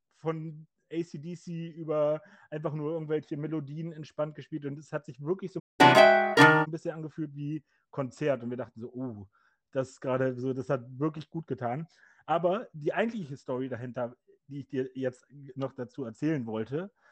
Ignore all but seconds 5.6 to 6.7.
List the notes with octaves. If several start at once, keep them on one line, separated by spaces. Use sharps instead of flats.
C3 E3 F#3 B3 D4
G#3 F#4 E5 G5
D#3 F3 D4 A#4